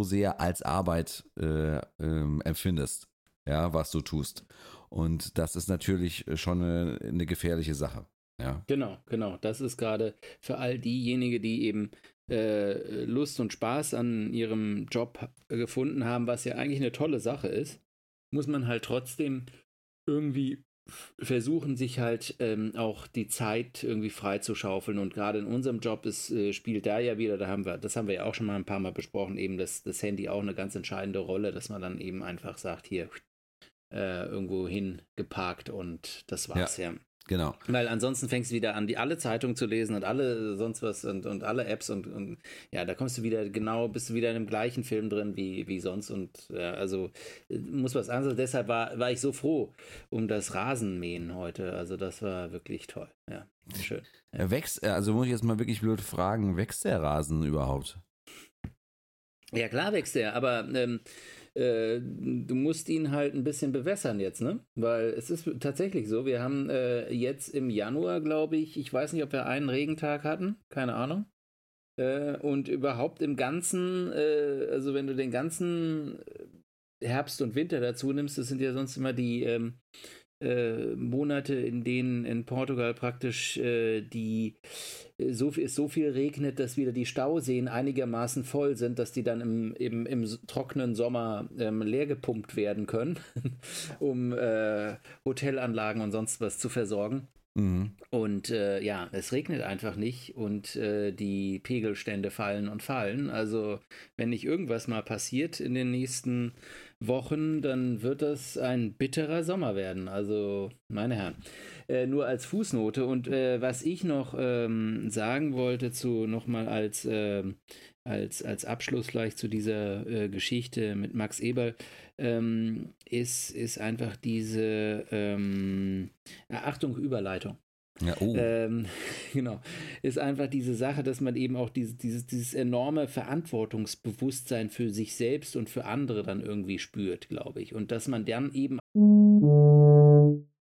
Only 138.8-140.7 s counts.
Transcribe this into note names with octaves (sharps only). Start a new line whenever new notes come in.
G#3
D3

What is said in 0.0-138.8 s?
sehr als Arbeit äh, ähm, empfindest, ja, was du tust. Und das ist natürlich schon eine, eine gefährliche Sache. Ja. Genau, genau. Das ist gerade für all diejenigen, die eben äh, Lust und Spaß an ihrem Job gefunden haben, was ja eigentlich eine tolle Sache ist, muss man halt trotzdem irgendwie versuchen, sich halt ähm, auch die Zeit irgendwie freizuschaufeln. Und gerade in unserem Job ist, äh, spielt da ja wieder, da haben wir, das haben wir ja auch schon mal ein paar Mal besprochen, eben das, das Handy auch eine ganz entscheidende Rolle, dass man dann eben einfach sagt, hier äh, irgendwo hin geparkt und das war's ja. ja. Genau. Weil ansonsten fängst du wieder an, die alle Zeitungen zu lesen und alle sonst was und, und alle Apps und, und ja, da kommst du wieder genau, bist du wieder in dem gleichen Film drin wie, wie sonst und ja, also muss was anderes. Deshalb war, war ich so froh um das Rasenmähen heute. Also das war wirklich toll. Ja, schön. Ja. Wächst, also muss ich jetzt mal wirklich blöd fragen, wächst der Rasen überhaupt? Ja, klar wächst er, aber ähm, äh, du musst ihn halt ein bisschen bewässern jetzt, ne? Weil es ist tatsächlich so, wir haben äh, jetzt im Januar, glaube ich, ich weiß nicht, ob wir einen Regentag hatten, keine Ahnung. Äh, und überhaupt im Ganzen, äh, also wenn du den ganzen Herbst und Winter dazu nimmst, das sind ja sonst immer die, ähm, äh, Monate, in denen in Portugal praktisch äh, die äh, so, es so viel regnet, dass wieder die Stauseen einigermaßen voll sind, dass die dann im, im, im trockenen Sommer ähm, leer gepumpt werden können, um äh, Hotelanlagen und sonst was zu versorgen. Mhm. Und äh, ja, es regnet einfach nicht und äh, die Pegelstände fallen und fallen. Also wenn nicht irgendwas mal passiert in den nächsten Wochen, dann wird das ein bitterer Sommer werden. Also meine Herren, äh, nur als Fußnote. Und äh, was ich noch ähm, sagen wollte zu nochmal als ähm, als, als Abschluss vielleicht zu dieser äh, Geschichte mit Max Eberl, ähm, ist, ist einfach diese ähm, Achtung, Überleitung. Ja, oh. ähm, genau. Ist einfach diese Sache, dass man eben auch diese, dieses, dieses enorme Verantwortungsbewusstsein für sich selbst und für andere dann irgendwie spürt, glaube ich. Und dass man dann eben